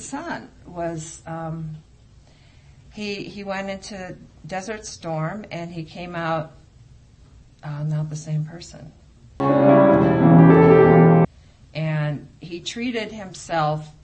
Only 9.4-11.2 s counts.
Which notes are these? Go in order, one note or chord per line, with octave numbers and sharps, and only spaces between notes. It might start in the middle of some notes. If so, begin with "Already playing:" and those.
Already playing: C#2 C#4
D4
C#3 G3
E4
E1
E2 C#3 E3
G4
E1 A4
G4
E2 E3
F4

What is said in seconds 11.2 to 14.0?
And he treated himself